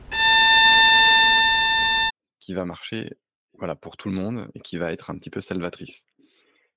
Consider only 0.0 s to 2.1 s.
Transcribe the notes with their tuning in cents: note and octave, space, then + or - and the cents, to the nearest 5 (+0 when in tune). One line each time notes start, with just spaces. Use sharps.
A5 +30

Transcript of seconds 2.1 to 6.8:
qui va marcher, voilà, pour tout le monde et qui va être un petit peu salvatrice.